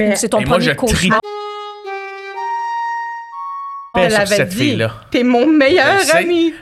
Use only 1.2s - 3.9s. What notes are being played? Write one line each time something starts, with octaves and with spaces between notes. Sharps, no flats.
G#4
G4
A#5
C#6